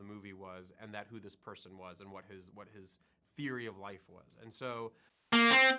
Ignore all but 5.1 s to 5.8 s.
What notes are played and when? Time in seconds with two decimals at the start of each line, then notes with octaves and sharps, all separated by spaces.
5.33 A#3
5.50 C4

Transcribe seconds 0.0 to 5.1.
the movie was, and that who this person was, and what his what his theory of life was. And so